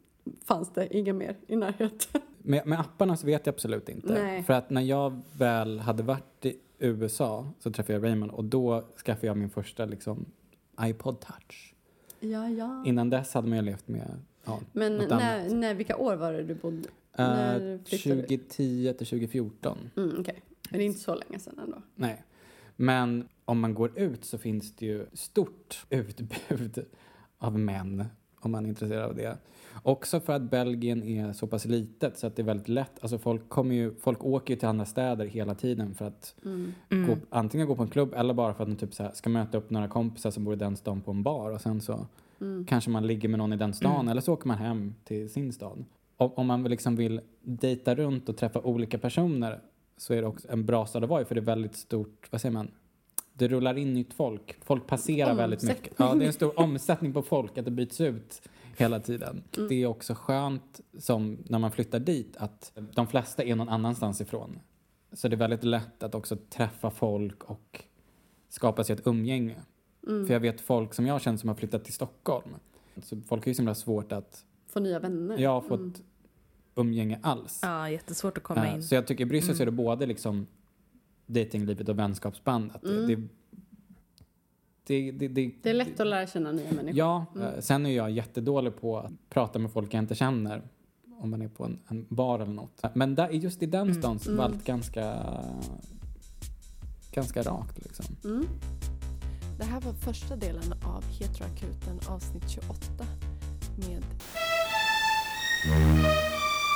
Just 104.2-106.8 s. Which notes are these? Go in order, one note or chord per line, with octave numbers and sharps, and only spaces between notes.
E5
A5
A#6
D#2
D#5
D6